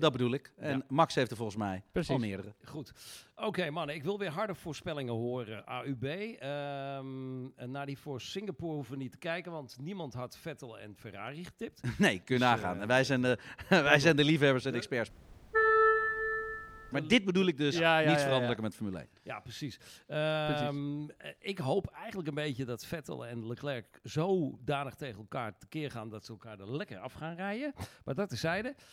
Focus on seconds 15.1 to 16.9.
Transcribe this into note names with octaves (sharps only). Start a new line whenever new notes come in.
A4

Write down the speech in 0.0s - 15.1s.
dat bedoel ik. En Ja. Max heeft er volgens mij Precies. al meerdere. Goed. Oké, mannen. Ik wil weer harde voorspellingen horen. AUB. Ehm, en naar die voor Singapore hoeven we niet te kijken, want niemand had Vettel en Ferrari getipt. Nee, kun je Dus, nagaan. eh, wij, zijn de, wij zijn de liefhebbers en de- experts.